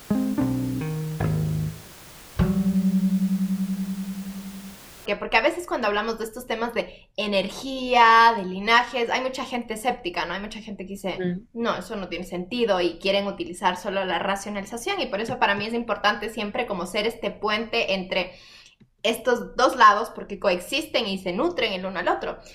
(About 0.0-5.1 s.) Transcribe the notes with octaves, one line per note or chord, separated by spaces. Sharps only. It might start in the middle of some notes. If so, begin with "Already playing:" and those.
G#3 C4
B1 C4 D4
D#3
G#1 D#2
F#3 G3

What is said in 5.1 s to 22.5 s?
qué? porque a veces cuando hablamos de estos temas de energía, de linajes, hay mucha gente escéptica, ¿no? Hay mucha gente que dice, mm. no, eso no tiene sentido y quieren utilizar solo la racionalización y por eso para mí es importante siempre como ser este puente entre estos dos lados porque coexisten y se nutren el uno al otro.